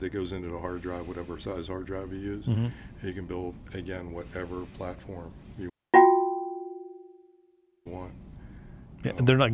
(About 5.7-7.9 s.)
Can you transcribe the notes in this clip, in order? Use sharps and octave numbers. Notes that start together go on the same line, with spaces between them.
F4 F#4 G5